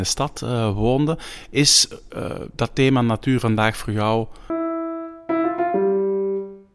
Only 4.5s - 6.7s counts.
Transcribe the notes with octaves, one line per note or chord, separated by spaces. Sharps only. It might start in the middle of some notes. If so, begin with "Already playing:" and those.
Already playing: E4
E4
F4
F4
G3